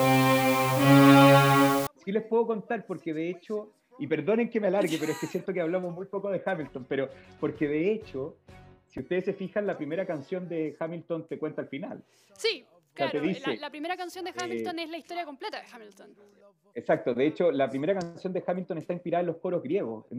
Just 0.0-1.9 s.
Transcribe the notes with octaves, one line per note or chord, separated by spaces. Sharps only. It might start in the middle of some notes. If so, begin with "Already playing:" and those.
Already playing: C3 C4
C#3 C#4